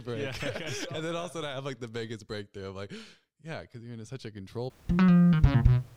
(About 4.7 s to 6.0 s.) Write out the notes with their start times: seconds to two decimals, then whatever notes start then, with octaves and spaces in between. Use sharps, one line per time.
4.89 F3
4.99 F#3
5.08 F3
5.32 D#3
5.44 C#3
5.54 A#2
5.65 B2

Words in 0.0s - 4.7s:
break. Yeah. and then also to have like the biggest breakthrough of like, yeah, because you're in such a control